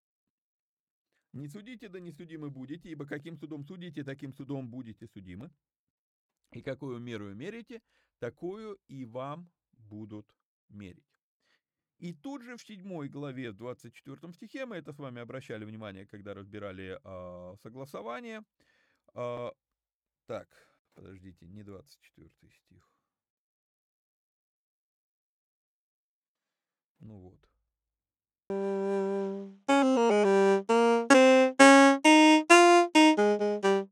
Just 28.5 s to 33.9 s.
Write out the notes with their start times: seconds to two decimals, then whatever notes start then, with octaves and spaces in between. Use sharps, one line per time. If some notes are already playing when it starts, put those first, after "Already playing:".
Already playing: G3
29.69 C#4
29.83 C4
29.97 A#3
30.10 G#3
30.24 G3
30.69 A#3
31.10 C#4
31.14 C4
31.60 C#4
32.05 D#4
32.50 F4
32.95 D#4
33.18 G#3
33.40 G#3
33.63 G3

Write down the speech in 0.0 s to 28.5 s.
«Не судите, да не судимы будете, ибо каким судом судите, таким судом будете судимы. И какую меру мерите, такую и вам будут мерить». И тут же в 7 главе, в 24 стихе, мы это с вами обращали внимание, когда разбирали э, согласование. Э, так, подождите, не 24 стих. Ну вот.